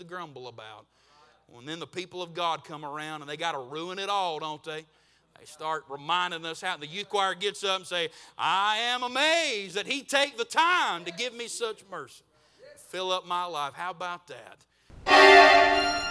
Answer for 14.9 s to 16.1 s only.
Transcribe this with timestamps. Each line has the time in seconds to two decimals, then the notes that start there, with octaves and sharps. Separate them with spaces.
15.08 D4 F#4 G4 D#5 F5 A5
15.72 F6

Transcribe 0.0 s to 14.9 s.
to grumble about. And then the people of God come around, and they got to ruin it all, don't they? They start reminding us how the youth choir gets up and say, I am amazed that he take the time to give me such mercy. Fill up my life. How about that?